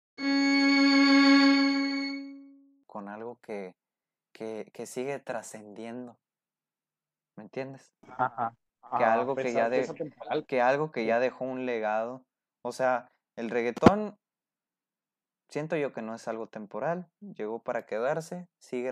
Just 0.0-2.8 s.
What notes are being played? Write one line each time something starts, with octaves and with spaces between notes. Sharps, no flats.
C#4 C#7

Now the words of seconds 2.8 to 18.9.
con algo que, que, que sigue trascendiendo. ¿Me entiendes? Ajá. Que algo que ya de- Que algo que ya dejó un legado. O sea, el reggaetón, siento yo que no es algo temporal, llegó para quedarse, sigue